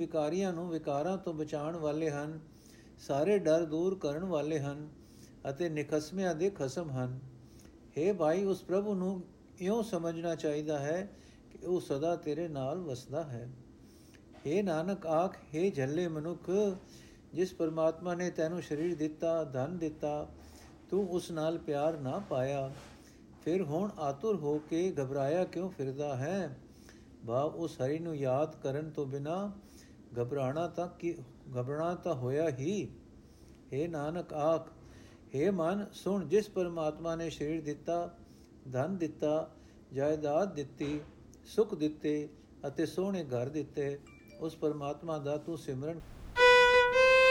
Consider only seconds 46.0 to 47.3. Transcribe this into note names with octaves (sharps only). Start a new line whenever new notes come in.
B4
C5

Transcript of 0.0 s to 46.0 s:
ਵਿਕਾਰੀਆਂ ਨੂੰ ਵਿਕਾਰਾਂ ਤੋਂ ਬਚਾਉਣ ਵਾਲੇ ਹਨ, ਸਾਰੇ ਡਰ ਦੂਰ ਕਰਨ ਵਾਲੇ ਹਨ ਅਤੇ ਨਿਖਸਮਿਆਂ ਦੇ ਖਸਮ ਹਨ। हे ਭਾਈ ਉਸ ਪ੍ਰਭੂ ਨੂੰ ਇਉਂ ਸਮਝਣਾ ਚਾਹੀਦਾ ਹੈ ਕਿ ਉਹ ਸਦਾ ਤੇਰੇ ਨਾਲ ਵਸਦਾ ਹੈ हे ਨਾਨਕ ਆਖ हे ਝੱਲੇ ਮਨੁੱਖ ਜਿਸ ਪਰਮਾਤਮਾ ਨੇ ਤੈਨੂੰ ਸਰੀਰ ਦਿੱਤਾ ਧਨ ਦਿੱਤਾ ਤੂੰ ਉਸ ਨਾਲ ਪਿਆਰ ਨਾ ਪਾਇਆ ਫਿਰ ਹੁਣ ਆਤੁਰ ਹੋ ਕੇ ਘਬਰਾਇਆ ਕਿਉਂ ਫਿਰਦਾ ਹੈ ਭਾਵ ਉਸ ਹਰੀ ਨੂੰ ਯਾਦ ਕਰਨ ਤੋਂ ਬਿਨਾ ਘਬਰਾਣਾ ਤਾਂ ਕਿ ਘਬਰਾਣਾ ਤਾਂ ਹੋਇਆ ਹੀ हे ਨਾਨਕ ਆਖ हे ਮਨ, ਸੁਣ, ਜਿਸ ਪਰਮਾਤਮਾ ਨੇ ਸਰੀਰ ਦਿੱਤਾ, ਧਨ ਦਿੱਤਾ, ਜਾਇਦਾਦ ਦਿੱਤੀ, ਸੁਖ ਦਿੱਤੇ ਅਤੇ ਸੋਹਣੇ ਘਰ ਦਿੱਤੇ, ਉਸ ਪਰਮਾਤਮਾ ਦਾ ਤੂੰ ਸਿਮਰਨ